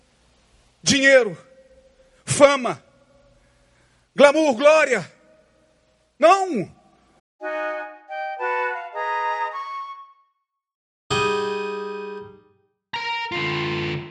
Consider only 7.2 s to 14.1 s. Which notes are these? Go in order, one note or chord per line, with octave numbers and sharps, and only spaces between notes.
D#4 F#4 D#5 G#5
D#5 G5
F#4 B4 A5
F5
G#4 B4 D#5 A#5
C#6
G3 D#4 G#4 F#5
A#4 A#5
D3 F4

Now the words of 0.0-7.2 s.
dinheiro, fama, glamour, glória. Não!